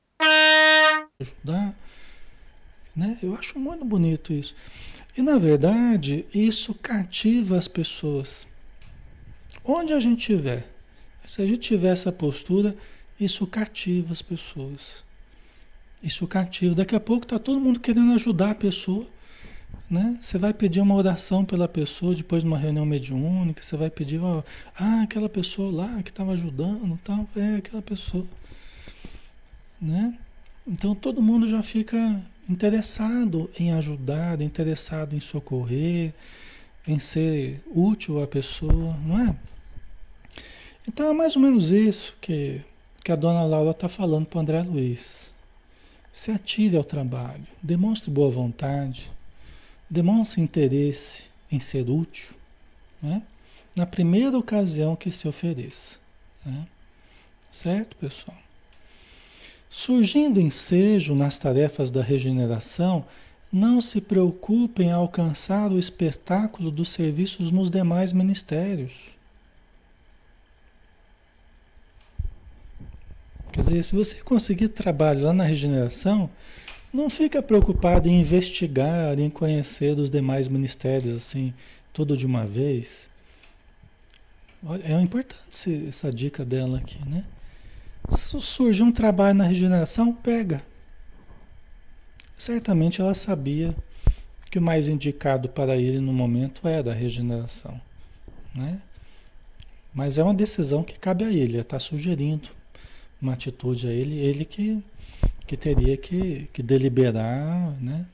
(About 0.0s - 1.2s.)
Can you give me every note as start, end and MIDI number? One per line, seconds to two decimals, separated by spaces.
0.22 0.97 63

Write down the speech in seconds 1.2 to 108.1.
ajudar, né? Eu acho muito bonito isso. E na verdade, isso cativa as pessoas. Onde a gente estiver, se a gente tiver essa postura, isso cativa as pessoas. Isso cativa. Daqui a pouco está todo mundo querendo ajudar a pessoa. Né? Você vai pedir uma oração pela pessoa depois de uma reunião mediúnica, você vai pedir, ó, ah, aquela pessoa lá que estava ajudando, tal, é aquela pessoa, né? Então todo mundo já fica interessado em ajudar, interessado em socorrer, em ser útil à pessoa, não é? Então é mais ou menos isso que, que a dona Laura está falando para o André Luiz. Se atire ao trabalho, demonstre boa vontade, demonstre interesse em ser útil, né? na primeira ocasião que se ofereça. Né? Certo, pessoal? Surgindo ensejo nas tarefas da regeneração, não se preocupem em alcançar o espetáculo dos serviços nos demais ministérios. Quer dizer, se você conseguir trabalho lá na regeneração, não fica preocupado em investigar, em conhecer os demais ministérios assim, tudo de uma vez. É importante essa dica dela aqui, né? Se surge um trabalho na regeneração, pega. Certamente ela sabia que o mais indicado para ele no momento era a regeneração, né? Mas é uma decisão que cabe a ele, ela está sugerindo uma atitude a ele, ele que que teria que, que deliberar, né?